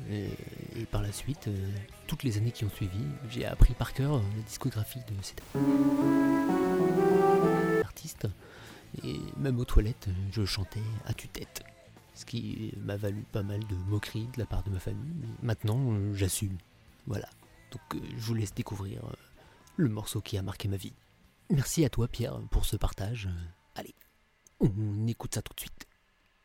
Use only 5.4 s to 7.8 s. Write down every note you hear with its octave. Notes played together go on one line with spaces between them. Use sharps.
C#3 D4
D4
C#3 E4
F#3 F#4
E3
G4
F#3
E3 A4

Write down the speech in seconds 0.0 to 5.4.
euh, et par la suite, euh, toutes les années qui ont suivi, j'ai appris par cœur euh, la discographie de cet